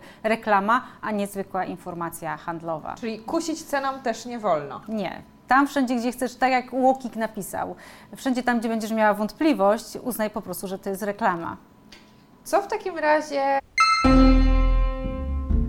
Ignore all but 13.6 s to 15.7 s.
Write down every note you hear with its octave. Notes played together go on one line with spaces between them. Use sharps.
E6 C7
E1 C4
C#2
D3 A#3